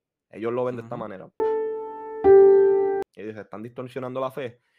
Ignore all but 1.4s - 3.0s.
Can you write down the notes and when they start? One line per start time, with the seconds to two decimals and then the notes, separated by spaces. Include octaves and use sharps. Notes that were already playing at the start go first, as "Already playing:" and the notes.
Already playing: A4
2.24 G4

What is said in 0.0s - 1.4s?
Ellos lo ven de esta manera.